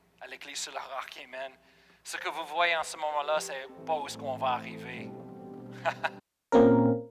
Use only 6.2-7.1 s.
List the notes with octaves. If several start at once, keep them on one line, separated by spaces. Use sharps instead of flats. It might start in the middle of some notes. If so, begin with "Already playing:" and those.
A#2 A#3 C4 C#4 A#4